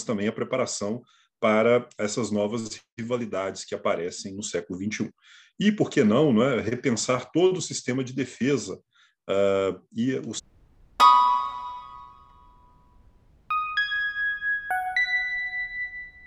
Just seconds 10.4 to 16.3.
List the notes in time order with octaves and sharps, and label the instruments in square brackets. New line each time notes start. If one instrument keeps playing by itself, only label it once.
[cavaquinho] B5 C#6 D#6
[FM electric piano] D#6
G#6
F#5
B6